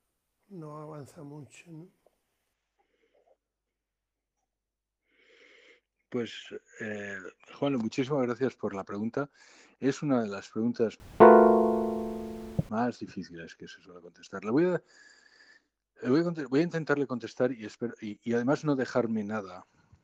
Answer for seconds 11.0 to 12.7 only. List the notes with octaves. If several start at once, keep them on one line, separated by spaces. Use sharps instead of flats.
A3 F4 F#4 A#4 B4